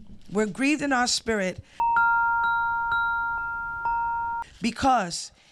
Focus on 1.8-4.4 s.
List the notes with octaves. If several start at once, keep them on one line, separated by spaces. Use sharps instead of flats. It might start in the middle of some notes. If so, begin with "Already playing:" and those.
Already playing: A#5
F6
F6
F6
A#5
A#5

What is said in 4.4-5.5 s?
because